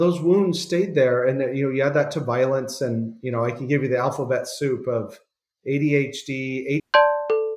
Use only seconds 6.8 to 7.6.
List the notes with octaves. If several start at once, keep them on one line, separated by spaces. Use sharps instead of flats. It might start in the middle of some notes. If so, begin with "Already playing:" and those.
D5 A5 C6 G6
A4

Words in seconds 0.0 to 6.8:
those wounds stayed there and, you know, you add that to violence and, you know, I can give you the alphabet soup of ADHD,